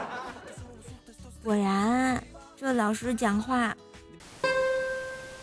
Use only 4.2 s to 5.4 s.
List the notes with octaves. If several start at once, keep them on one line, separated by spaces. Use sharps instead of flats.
C5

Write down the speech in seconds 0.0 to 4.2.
果然，这老师讲话